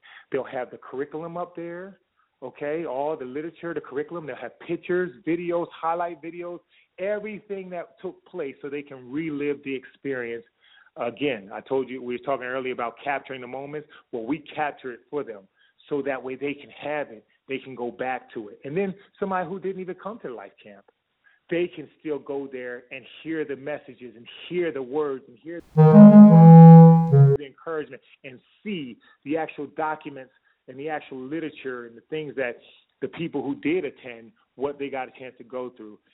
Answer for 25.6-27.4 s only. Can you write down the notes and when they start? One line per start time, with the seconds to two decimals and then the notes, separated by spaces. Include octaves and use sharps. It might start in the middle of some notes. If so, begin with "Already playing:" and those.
25.77 D#3
25.94 G#3
26.11 G#3
26.28 E3
27.11 C#3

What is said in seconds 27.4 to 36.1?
the encouragement and see the actual documents and the actual literature and the things that the people who did attend what they got a chance to go through.